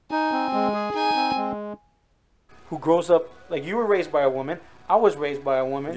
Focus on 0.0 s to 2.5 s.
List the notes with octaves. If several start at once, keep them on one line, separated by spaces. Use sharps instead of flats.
D#4 G#5
C4
G#3
G#4
D#4 G#5
C4
G#3